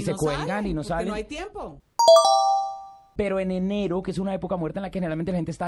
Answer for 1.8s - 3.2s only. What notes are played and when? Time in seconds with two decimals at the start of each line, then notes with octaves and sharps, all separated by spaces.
1.99 A#5
2.08 E5
2.16 D6
2.25 G5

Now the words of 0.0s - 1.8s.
y se no cuelgan salen, y no salen. no hay tiempo.